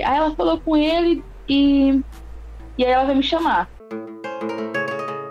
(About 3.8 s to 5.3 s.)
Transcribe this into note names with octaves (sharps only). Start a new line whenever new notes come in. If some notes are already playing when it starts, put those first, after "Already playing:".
Already playing: A3
A2
A2
C#4 C5
A2
A#4
A3
C#3 C#5
C#3 C#5
D#5
C#3